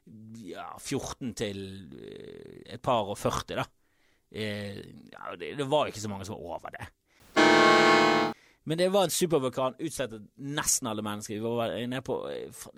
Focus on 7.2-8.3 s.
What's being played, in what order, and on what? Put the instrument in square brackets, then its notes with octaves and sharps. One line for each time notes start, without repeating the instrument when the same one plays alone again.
[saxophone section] A#2 D#3 E3 A3 D#4 F4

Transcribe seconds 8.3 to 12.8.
Men det var en supervulkan, utslettet nesten alle mennesker. Vi var nede på eh,